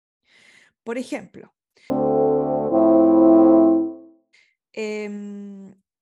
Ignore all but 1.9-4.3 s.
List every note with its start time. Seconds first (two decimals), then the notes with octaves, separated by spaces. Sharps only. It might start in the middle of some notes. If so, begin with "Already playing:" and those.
Already playing: D2 D3 A3 C4
2.70 A2 F3 C4 E4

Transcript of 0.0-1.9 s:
Por ejemplo,